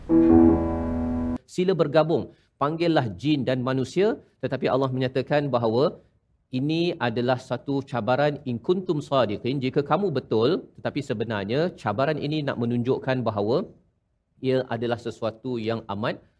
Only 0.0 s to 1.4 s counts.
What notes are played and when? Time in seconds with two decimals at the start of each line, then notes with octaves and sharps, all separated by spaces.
0.09 B2 E3
0.29 E2
0.39 B2
0.48 E2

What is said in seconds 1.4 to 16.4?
sila bergabung. Panggillah jin dan manusia tetapi Allah menyatakan bahawa ini adalah satu cabaran in kuntum sadiqin. Jika kamu betul tetapi sebenarnya cabaran ini nak menunjukkan bahawa ia adalah sesuatu yang amat